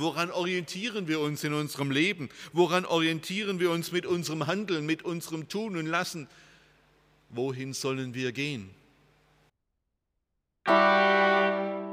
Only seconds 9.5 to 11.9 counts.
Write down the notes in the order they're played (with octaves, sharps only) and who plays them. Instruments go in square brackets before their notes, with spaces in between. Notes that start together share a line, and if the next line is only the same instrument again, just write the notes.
[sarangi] G3 [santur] E4 E5 A5 [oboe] F#4 [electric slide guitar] G4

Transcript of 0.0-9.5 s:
Woran orientieren wir uns in unserem Leben? Woran orientieren wir uns mit unserem Handeln, mit unserem Tun und Lassen? Wohin sollen wir gehen?